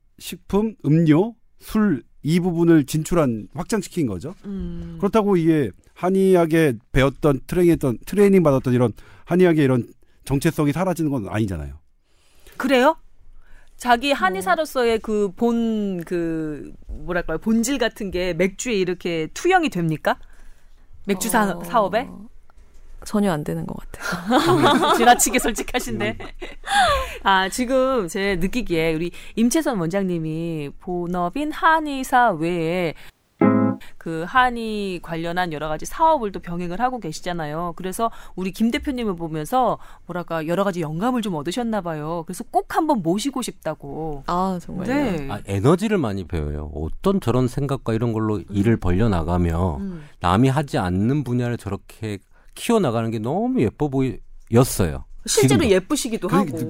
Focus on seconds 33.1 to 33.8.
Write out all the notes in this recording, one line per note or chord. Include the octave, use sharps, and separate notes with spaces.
A2 G#3 C4 E4 G#4